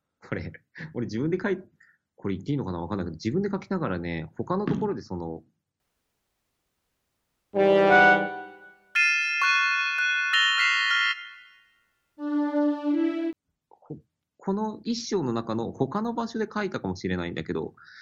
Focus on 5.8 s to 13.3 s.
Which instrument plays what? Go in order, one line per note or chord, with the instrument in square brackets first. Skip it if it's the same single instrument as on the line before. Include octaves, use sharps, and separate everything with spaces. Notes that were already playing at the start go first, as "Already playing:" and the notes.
[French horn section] G#2 E3 G3
[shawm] F#5
[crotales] F6 A6 C7 D#7 E7
C#6 F#6 D#7
F#6
E6 A6 A#6 F7 G7
F6 F#6 B6 C7 E7 F7
F6
[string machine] D4
E4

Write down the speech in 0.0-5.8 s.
これ、俺自分で書い、これ言っていいのかなわかんないけど、自分で書きながらね、他のところでその、